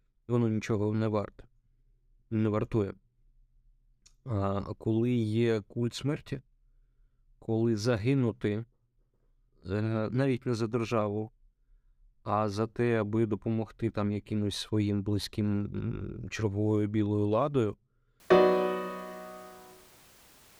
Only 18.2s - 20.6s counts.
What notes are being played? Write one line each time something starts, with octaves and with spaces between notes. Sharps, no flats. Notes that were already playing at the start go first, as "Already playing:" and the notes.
F#3 B3 D#4 F#4 D5 D#5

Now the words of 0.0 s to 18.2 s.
воно нічого не варте, не вартує. А коли є культ смерті, коли загинути е, навіть не за державу, а за те, аби допомогти там якимось своїм близьким черговою білою ладою,